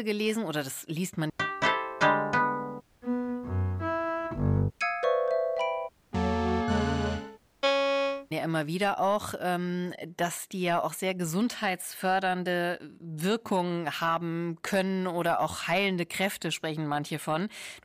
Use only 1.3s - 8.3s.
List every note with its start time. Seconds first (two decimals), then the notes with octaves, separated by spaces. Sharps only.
1.39 G4
1.62 E4 G4 A4 C5
2.01 D3 G3 G#3 G4
2.33 B3
3.04 B3
3.44 F#2
3.82 E4
4.35 G1
4.81 F5 D#6 E6 G#6 C#7 D#7
5.03 B4 C5 D5 E5 C#6
5.28 C5 E5
5.57 E5 G5 B5 D7
6.14 E2 F#3 A#3 A4
6.68 E2 C#3 G#3 F#6
7.63 C#4